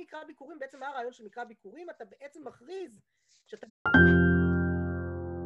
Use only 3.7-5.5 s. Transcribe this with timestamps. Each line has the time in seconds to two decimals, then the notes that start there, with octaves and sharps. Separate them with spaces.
3.86 F6
3.94 F2 C3 F3 G6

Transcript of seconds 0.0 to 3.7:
מקרא ביקורים, בעצם מה הרעיון של מקרא ביקורים? אתה בעצם מכריז שאתה